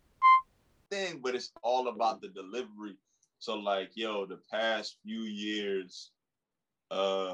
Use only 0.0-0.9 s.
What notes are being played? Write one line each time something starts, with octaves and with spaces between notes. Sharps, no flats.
C6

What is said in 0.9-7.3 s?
thing, but it's all about the delivery. So, like, yo, the past few years, uh,